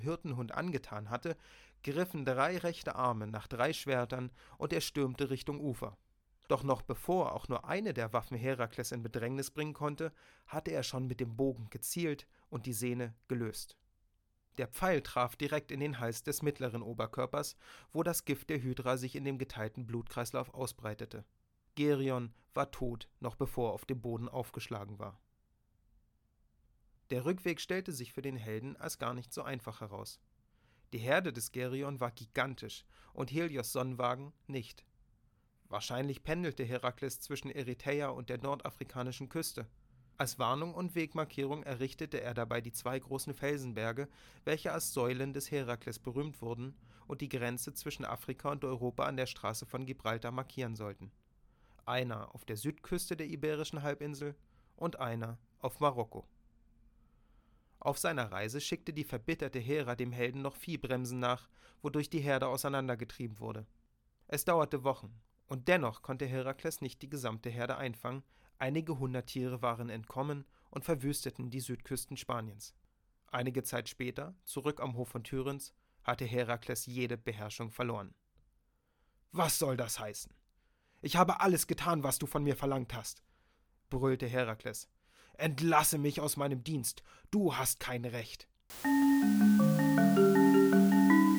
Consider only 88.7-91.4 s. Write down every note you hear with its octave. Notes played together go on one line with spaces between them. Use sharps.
C#4
C#4
G#3
G#3
D#3
C#4
G3
G4
C#4
G4
G3
C#4
D#4